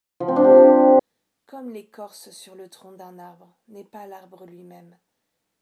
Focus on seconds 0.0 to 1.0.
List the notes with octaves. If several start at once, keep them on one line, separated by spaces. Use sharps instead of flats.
F3
C4
D4
G4